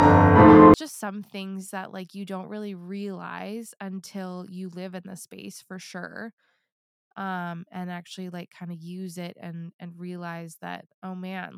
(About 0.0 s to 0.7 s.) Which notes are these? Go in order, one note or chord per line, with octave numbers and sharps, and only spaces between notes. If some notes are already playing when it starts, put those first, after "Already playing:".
Already playing: G1 F2 D3 A#5
G#1 G#2 F3 A3 B5
C6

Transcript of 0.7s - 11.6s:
just some things that like you don't really realize until you live in the space for sure. Um and actually like kind of use it and and realize that oh man,